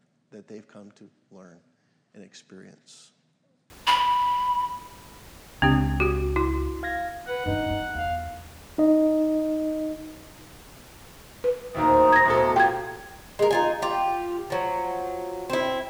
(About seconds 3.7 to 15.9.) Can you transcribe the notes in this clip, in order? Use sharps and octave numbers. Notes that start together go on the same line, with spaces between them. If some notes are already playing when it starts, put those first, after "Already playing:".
B5
C#2 C4 D4 G4
F#4 G4
E4 F#4
F5 G#6 A#6
B4 F#5
G2 D#3 D#4
C4
E2 F5
D#4 D#5
B4
D1 D#2 D#3 C5 A#5 D#6
G#6 A#6
D1 B2 A4
F4 G4 G5 G#6
G#3 A#4
D#4 F4 G#5
F4 G4
F3 F#3
C4 E4